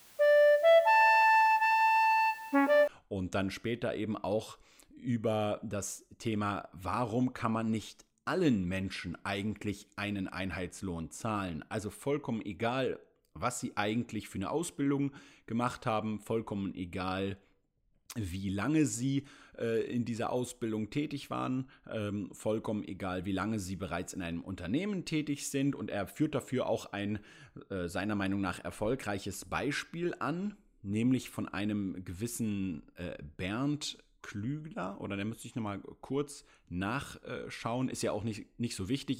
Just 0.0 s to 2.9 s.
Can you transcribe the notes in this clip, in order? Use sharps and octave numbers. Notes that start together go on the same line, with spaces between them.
D5
E5
A5
A5
C#4
D5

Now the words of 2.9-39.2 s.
und dann später eben auch über das Thema, warum kann man nicht allen Menschen eigentlich einen Einheitslohn zahlen. Also vollkommen egal, was sie eigentlich für eine Ausbildung gemacht haben, vollkommen egal, wie lange sie äh, in dieser Ausbildung tätig waren, ähm, vollkommen egal, wie lange sie bereits in einem Unternehmen tätig sind. Und er führt dafür auch ein äh, seiner Meinung nach erfolgreiches Beispiel an, nämlich von einem gewissen äh, Bernd Klügler oder da müsste ich nochmal kurz nachschauen, ist ja auch nicht, nicht so wichtig.